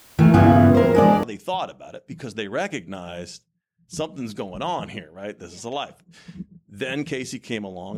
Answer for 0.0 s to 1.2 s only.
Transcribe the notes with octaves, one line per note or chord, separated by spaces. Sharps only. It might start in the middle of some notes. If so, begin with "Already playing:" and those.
D#3 E3 A3
G2 A#2 C#3 G3 B3 E4
A#4 C5
G#3 D4 D5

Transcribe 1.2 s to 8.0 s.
they thought about it because they recognized something's going on here, right? This is a life. Then Casey came along